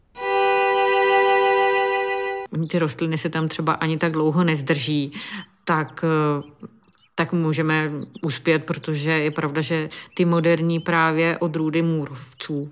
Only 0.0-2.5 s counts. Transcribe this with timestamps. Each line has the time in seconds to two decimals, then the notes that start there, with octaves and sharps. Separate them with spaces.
0.20 G4 B4